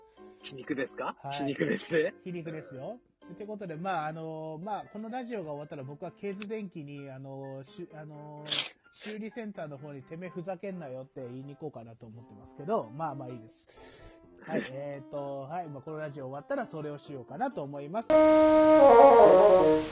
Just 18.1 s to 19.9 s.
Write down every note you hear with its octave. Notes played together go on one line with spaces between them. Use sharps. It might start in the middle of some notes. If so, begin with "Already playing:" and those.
Already playing: D#4
C#4
A#3
C#4
A#3
G#3
D#3
F#3
G#3
F#3
D#3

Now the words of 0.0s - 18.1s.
皮肉ですか、はい皮肉ですね？皮肉ですよ。ということで、まあ、あのまあ、このラジオが終わったら僕はケーズ電機に、あのしゅ、あの修理センターの方にてめえふざけんなよって言いに行こうかなと思ってますけど、まあまあいいです。はい、 えっ、と、はい、まあ、このラジオ終わったらそれをしようかなと思います。